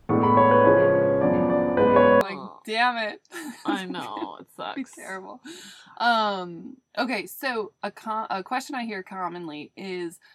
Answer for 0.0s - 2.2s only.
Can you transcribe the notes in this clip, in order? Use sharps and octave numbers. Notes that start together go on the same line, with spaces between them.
A2 G#3 B3 D4 C#6
B5
C#5
B4
C#3 F3 G#3 C#4 C#5
F#2 F3 B3 D4 D5
D5
G#2 G#3 B3 B4
C#5